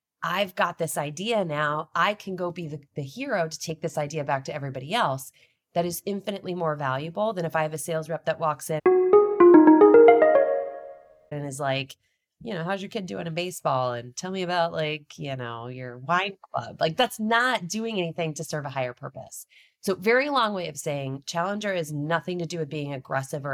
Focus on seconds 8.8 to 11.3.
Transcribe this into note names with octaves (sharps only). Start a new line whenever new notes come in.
F#4
G#4
F4
D#4
D#4
G#4
A#4
F5
D#5
C#5